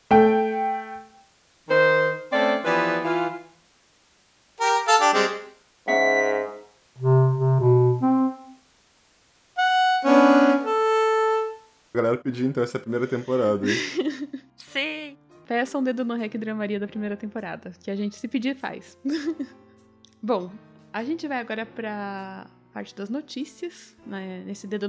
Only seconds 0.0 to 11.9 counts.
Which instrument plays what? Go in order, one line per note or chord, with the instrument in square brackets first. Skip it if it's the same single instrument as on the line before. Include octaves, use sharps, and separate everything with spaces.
[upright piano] A3 G5
[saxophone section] D#3 C5
A3 C4 C#4 A4 C5 D5
E3 F3 B3 G4 B4 D5
E3 F4
[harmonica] G4 A#4
A4 F5 A5
D4 G4
G3 G#3 C4
[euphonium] G#2 [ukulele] C#4 E5 F#5 [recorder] B6
[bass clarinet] C3
C3
B2
C4
[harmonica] F#5
B3 C#4 D4
A4